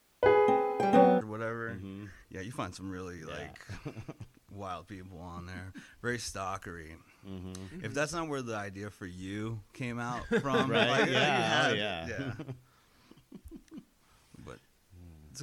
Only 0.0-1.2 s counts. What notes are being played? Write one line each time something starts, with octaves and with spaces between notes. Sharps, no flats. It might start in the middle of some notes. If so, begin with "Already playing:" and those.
G#4 B4
C4
G3 G5
F#3 B3 C4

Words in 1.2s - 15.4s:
or whatever. Mhm. Yeah, you find some really Yeah. like wild people on there. Very stalkery. Mhm. If that's not where the idea for you came out from, Right, like, yeah, had oh, yeah. yeah. It's